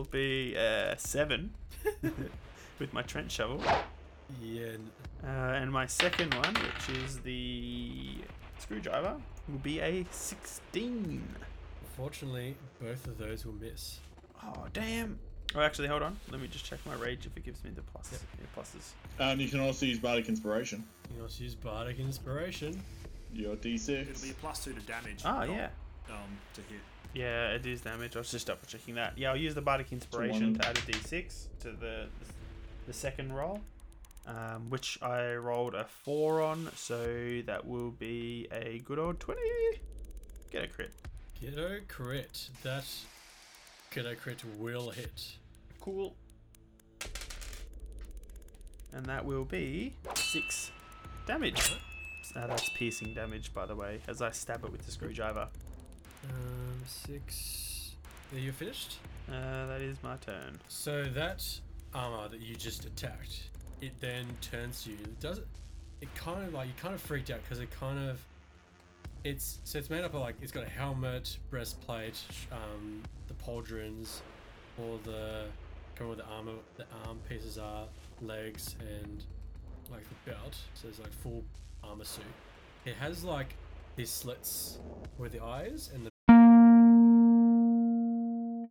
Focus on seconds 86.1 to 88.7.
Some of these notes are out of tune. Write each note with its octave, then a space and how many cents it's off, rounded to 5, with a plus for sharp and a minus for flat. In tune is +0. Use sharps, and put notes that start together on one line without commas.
A#3 -5